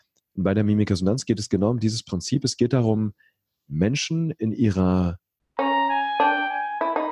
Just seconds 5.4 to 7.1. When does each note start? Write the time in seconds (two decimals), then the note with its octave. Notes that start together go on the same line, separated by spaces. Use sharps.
5.59 C#4 A#5
5.89 G#5
6.20 D4 G5
6.50 G#5
6.81 E4 B5
6.96 D#4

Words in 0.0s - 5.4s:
Und bei der Mimikresonanz geht es genau um dieses Prinzip. Es geht darum, Menschen in ihrer